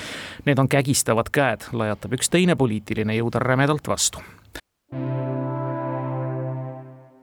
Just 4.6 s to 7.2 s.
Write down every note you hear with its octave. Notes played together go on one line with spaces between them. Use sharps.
C3 D4 E4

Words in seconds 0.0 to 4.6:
Need on kägistavad käed, lajatab üks teine poliitiline jõud rämedalt vastu